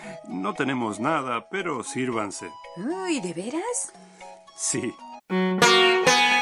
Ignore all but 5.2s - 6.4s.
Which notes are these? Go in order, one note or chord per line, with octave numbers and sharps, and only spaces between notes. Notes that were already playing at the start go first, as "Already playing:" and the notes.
F#3
A#3 F#4
B3 G#5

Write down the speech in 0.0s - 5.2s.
no tenemos nada, pero sírvanse. Uy, ¿de veras? Sí,